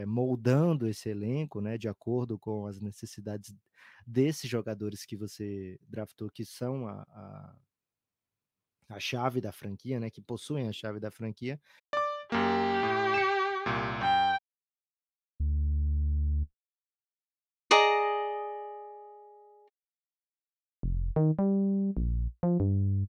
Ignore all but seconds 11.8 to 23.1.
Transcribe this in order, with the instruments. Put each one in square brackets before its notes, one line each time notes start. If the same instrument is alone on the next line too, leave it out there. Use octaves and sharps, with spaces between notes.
[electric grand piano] D5 D6
[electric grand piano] F#2 A#3 [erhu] G4
[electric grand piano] A2
C#7 E7
C2 A#2
[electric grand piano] F#2 [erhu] G5
[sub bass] D2
[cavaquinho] G#4 D5 D#5 A#5
[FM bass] F1
D#3
G3
A#1
F3
G2